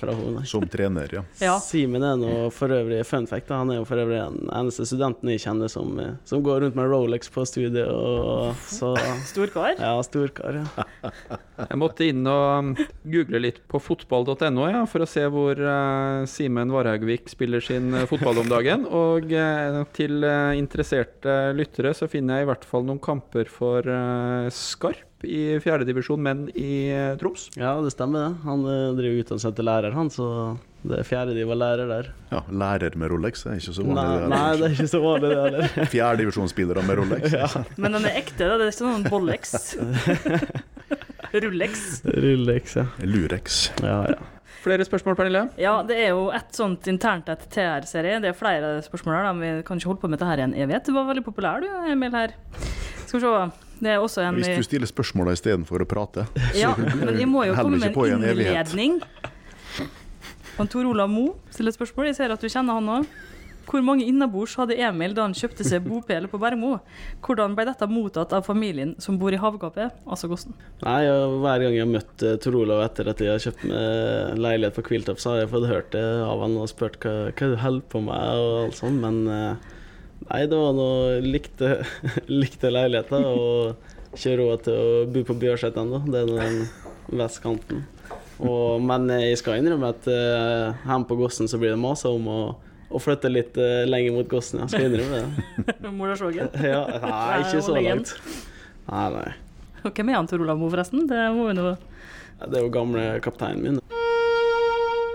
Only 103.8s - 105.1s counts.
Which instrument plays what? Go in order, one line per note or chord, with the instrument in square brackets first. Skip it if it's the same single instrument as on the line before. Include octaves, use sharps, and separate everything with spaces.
[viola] A#4